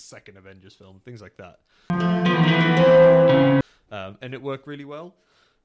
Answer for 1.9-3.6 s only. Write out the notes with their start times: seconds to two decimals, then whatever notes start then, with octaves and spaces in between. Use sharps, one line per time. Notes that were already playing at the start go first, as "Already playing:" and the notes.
Already playing: F3
2.00 A3
2.26 F3 B3
2.33 E3
2.40 D#3
2.43 E3 B3
2.60 B3
2.77 C4
3.29 C#3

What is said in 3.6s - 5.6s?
Um, and it worked really well.